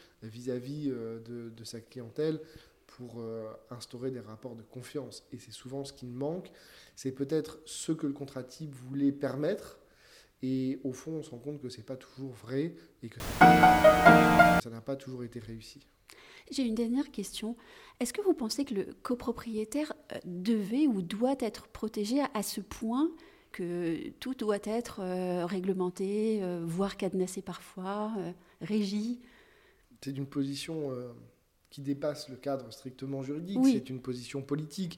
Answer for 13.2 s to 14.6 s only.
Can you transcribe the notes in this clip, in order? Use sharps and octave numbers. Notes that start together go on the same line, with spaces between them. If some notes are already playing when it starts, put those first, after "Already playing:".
F2 D#3 A#3 F#5
F#5
D#5
F2 D#3 A#3 F5
F5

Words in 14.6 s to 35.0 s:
ça n'a pas toujours été réussi. J'ai une dernière question. Est-ce que vous pensez que le copropriétaire euh, devait ou doit être protégé à ce point que tout doit être euh, réglementé, euh, voire cadenassé parfois, régi? C'est une position qui dépasse le cadre strictement juridique. Oui. C'est une position politique.